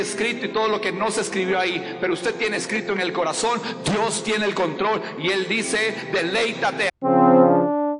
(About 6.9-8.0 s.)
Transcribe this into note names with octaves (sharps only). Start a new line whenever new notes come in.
C#3 F3 C4
D4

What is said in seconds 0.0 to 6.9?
escrito y todo lo que no se escribió ahí, pero usted tiene escrito en el corazón, Dios tiene el control y Él dice, deleítate